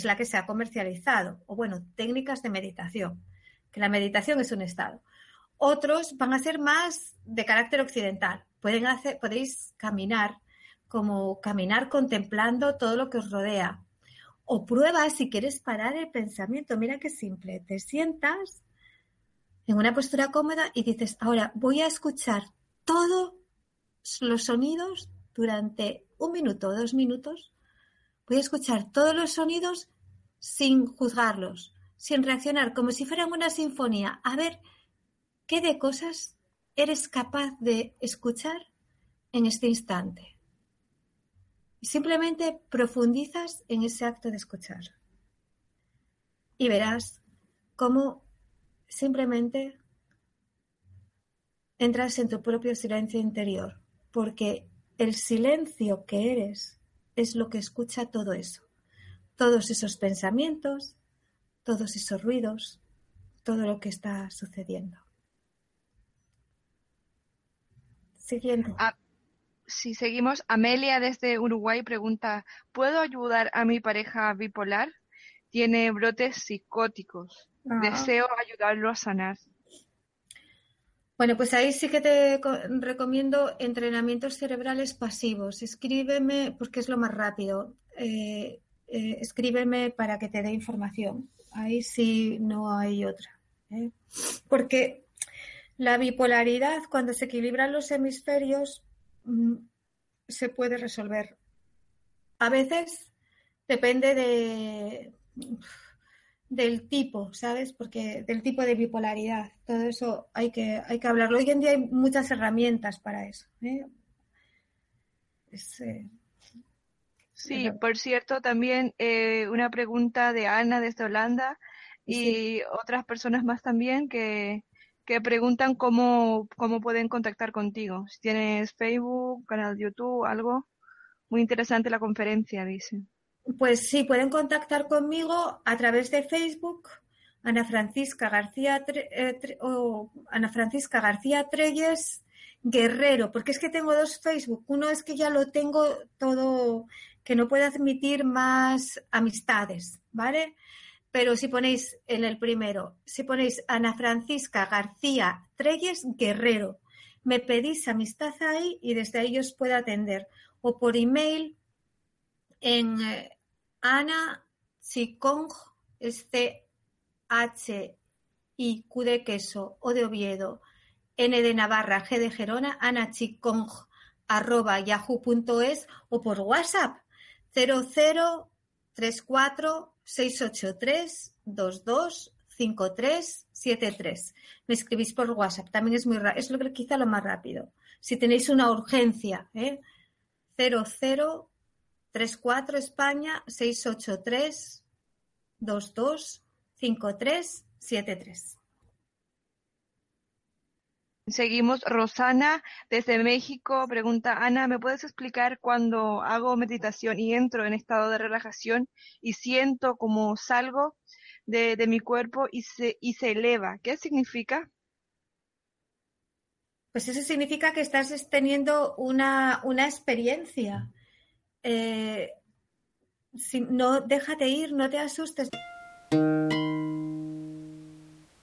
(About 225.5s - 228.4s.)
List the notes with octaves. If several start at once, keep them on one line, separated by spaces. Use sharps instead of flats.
F5
D#3
B5 C6